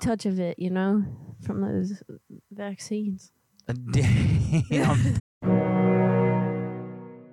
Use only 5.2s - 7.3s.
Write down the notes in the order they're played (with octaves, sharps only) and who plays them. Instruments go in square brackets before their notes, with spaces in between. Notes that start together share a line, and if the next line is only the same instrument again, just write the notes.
[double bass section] B2 D#3 F#3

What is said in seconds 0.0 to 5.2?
touch of it, you know, from those vaccines. Damn,